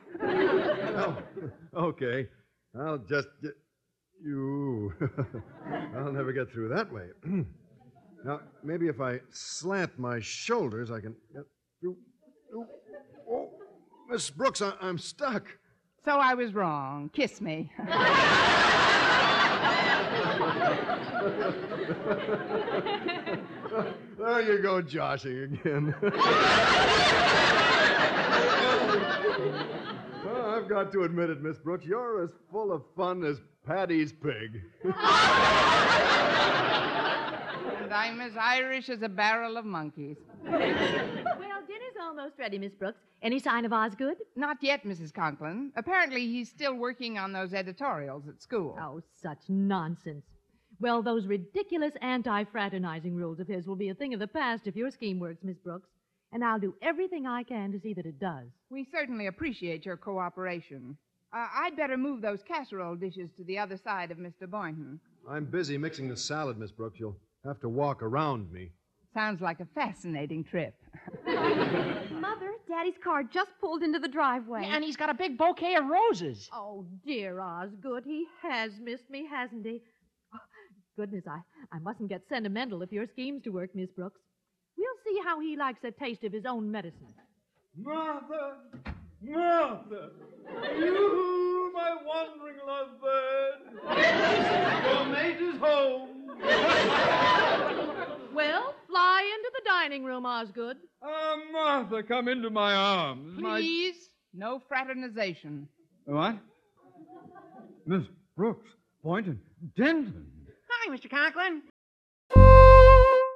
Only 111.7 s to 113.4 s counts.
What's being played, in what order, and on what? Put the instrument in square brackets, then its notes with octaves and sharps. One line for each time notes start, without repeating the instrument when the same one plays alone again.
[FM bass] F#1 [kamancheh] C5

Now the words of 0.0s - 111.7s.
oh, okay. I'll just get you. I'll never get through that way. now, maybe if I slant my shoulders, I can get through. Oh. Miss Brooks, I- I'm stuck. so I was wrong. Kiss me. There you go, joshing again. Well, I've got to admit it, Miss Brooks. You're as full of fun as Paddy's pig. and I'm as Irish as a barrel of monkeys. Well, dinner's almost ready, Miss Brooks. Any sign of Osgood? Not yet, Mrs. Conklin. Apparently, he's still working on those editorials at school. Oh, such nonsense. Well, those ridiculous anti fraternizing rules of his will be a thing of the past if your scheme works, Miss Brooks. And I'll do everything I can to see that it does. We certainly appreciate your cooperation. Uh, I'd better move those casserole dishes to the other side of Mr. Boynton. I'm busy mixing the salad, Miss Brooks. You'll have to walk around me. Sounds like a fascinating trip. Mother, Daddy's car just pulled into the driveway. Yeah, and he's got a big bouquet of roses. Oh, dear Osgood, he has missed me, hasn't he? Oh, goodness, I, I mustn't get sentimental if your scheme's to work, Miss Brooks. We'll see how he likes a taste of his own medicine. Martha! Martha! You, my wandering lovebird! Your mate is home! Well, fly into the dining room, Osgood. Ah, Martha, come into my arms. My... Please, no fraternization. What? Miss Brooks, Boynton, Denton. Hi, Mr. Conklin.